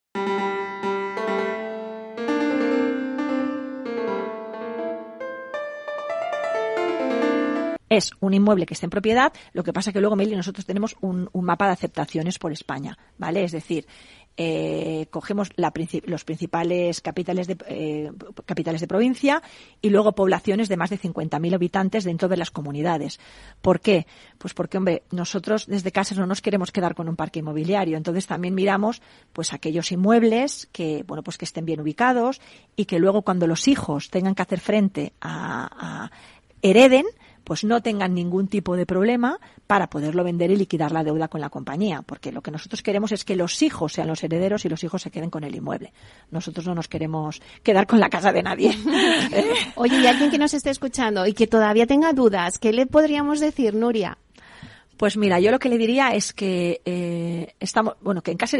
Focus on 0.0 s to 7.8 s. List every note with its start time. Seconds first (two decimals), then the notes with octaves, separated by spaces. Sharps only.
0.15 G3
0.26 G3
0.38 G3
0.83 G3
1.17 A3
1.27 G3
1.38 A3
2.17 A#3
2.28 D4
2.40 D4
2.50 C4
2.60 A#3
2.71 C4
3.18 D4
3.29 C4
3.40 C4
3.85 A#3
3.97 A3
4.07 G3
4.19 A3
4.53 A3
4.61 A#3
4.78 E4
5.20 C5
5.54 D5
5.88 D5
5.98 D5
6.10 E5
6.22 F5
6.33 D5
6.44 E5
6.54 A4
6.77 F4
6.88 E4
6.99 C4
7.10 A#3
7.22 D4
7.55 E4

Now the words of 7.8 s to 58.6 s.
Es un inmueble que esté en propiedad, lo que pasa que luego, Meli, nosotros tenemos un, mapa de aceptaciones por España, ¿vale? Es decir, eh, cogemos la, los principales capitales de, eh, capitales de provincia y luego poblaciones de más de 50.000 habitantes dentro de las comunidades. ¿Por qué? Pues porque, hombre, nosotros desde casas no nos queremos quedar con un parque inmobiliario, entonces también miramos pues aquellos inmuebles que, bueno, pues que estén bien ubicados y que luego cuando los hijos tengan que hacer frente a, a hereden, pues no tengan ningún tipo de problema para poderlo vender y liquidar la deuda con la compañía, porque lo que nosotros queremos es que los hijos sean los herederos y los hijos se queden con el inmueble. Nosotros no nos queremos quedar con la casa de nadie. Oye, y alguien que nos esté escuchando y que todavía tenga dudas, ¿qué le podríamos decir, Nuria? Pues mira, yo lo que le diría es que eh, estamos, bueno, que en Caser